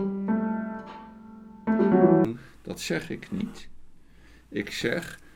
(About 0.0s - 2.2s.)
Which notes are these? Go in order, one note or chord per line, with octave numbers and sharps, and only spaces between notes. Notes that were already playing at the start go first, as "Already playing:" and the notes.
Already playing: G3
A3
A3
G3
F#3
E3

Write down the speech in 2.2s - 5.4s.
Mm. Dat zeg ik niet. Ik zeg